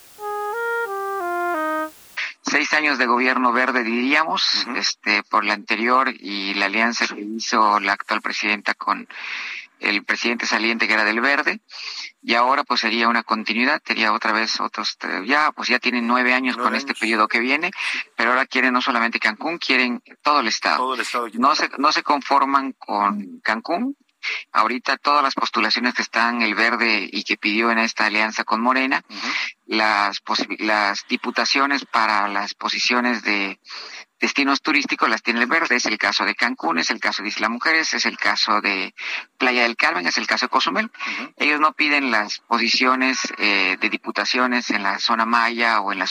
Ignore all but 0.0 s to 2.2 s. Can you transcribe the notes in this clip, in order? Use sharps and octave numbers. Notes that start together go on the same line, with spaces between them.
G#4
A#4
G4
F4
D#4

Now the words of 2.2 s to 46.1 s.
seis años de gobierno verde, diríamos, este por la anterior y la alianza que hizo la actual presidenta con el presidente saliente que era del Verde y ahora pues sería una continuidad, sería otra vez otros, ya pues ya tienen nueve años con este periodo que viene, pero ahora quieren no solamente Cancún, quieren todo el estado. no se, no se conforman con Cancún, ahorita todas las postulaciones que están el verde y que pidió en esta alianza con Morena, las, las diputaciones para las posiciones de destinos turísticos las tiene el verde. Es el caso de Cancún, es el caso de Isla Mujeres, es el caso de Playa del Carmen, es el caso de Cozumel. Ellos no piden las posiciones eh, de diputaciones en la zona maya o en las